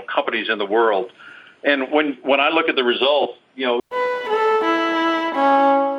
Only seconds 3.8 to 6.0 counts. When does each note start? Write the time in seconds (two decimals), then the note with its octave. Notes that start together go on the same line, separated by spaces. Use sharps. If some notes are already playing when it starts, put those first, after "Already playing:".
3.94 B4
4.30 A4
4.65 E4
5.36 C#4